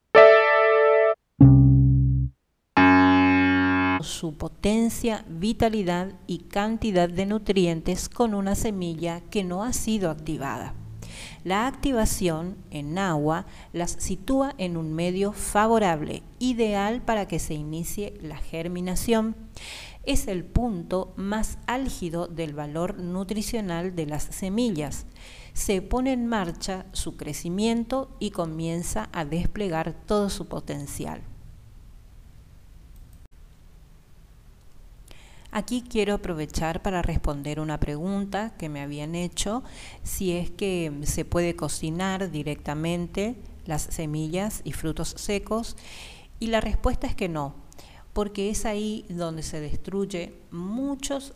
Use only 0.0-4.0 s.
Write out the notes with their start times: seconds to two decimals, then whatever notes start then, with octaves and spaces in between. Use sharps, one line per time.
0.15 A4 D5 E5
1.41 C2 C3 C#4
2.77 F#2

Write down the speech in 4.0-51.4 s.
a su potencia, vitalidad y cantidad de nutrientes con una semilla que no ha sido activada. La activación en agua las sitúa en un medio favorable, ideal para que se inicie la germinación es el punto más álgido del valor nutricional de las semillas. Se pone en marcha su crecimiento y comienza a desplegar todo su potencial. Aquí quiero aprovechar para responder una pregunta que me habían hecho, si es que se puede cocinar directamente las semillas y frutos secos, y la respuesta es que no, porque es ahí donde se destruye muchos